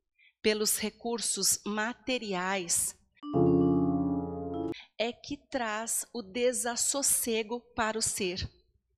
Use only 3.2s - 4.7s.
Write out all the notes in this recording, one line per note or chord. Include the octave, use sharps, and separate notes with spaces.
D4
F2 C#3 F3 C#4
C#4
D4
E4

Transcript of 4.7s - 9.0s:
é que traz o desassossego para o ser.